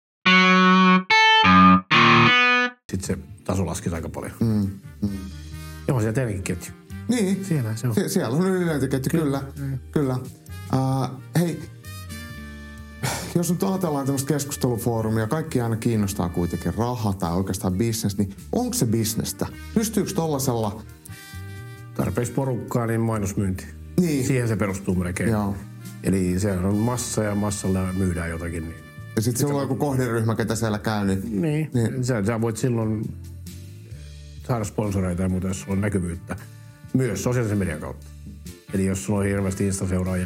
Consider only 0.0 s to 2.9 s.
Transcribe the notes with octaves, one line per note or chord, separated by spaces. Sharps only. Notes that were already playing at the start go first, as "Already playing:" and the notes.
F#3
A4
F#2
A#2 D#3
B3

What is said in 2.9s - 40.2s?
sitten se taso laskisi aika paljon. Mm, mm. Joo, siellä teidänkin ketju. Niin. Siellä se on. Sie- siellä on ylilöintiketju, kyllä. Kyllä. kyllä. Uh, hei, jos nyt ajatellaan tämmöistä keskustelufoorumia, kaikki aina kiinnostaa kuitenkin raha tai oikeastaan business, niin onko se bisnestä? Pystyykö tollasella... Tarpeeksi porukkaa, niin mainosmyynti. Niin. Siihen se perustuu melkein. Joo. Eli se on massa ja massalla myydään jotakin. Niin, Ja sitten sulla on joku kohderyhmä, ketä siellä käy, niin... niin. niin. Sä, sä voit silloin saada sponsoreita ja muuta, jos sulla on näkyvyyttä. Myös sosiaalisen median kautta. Eli jos sulla on hirveästi Insta-seuraajia,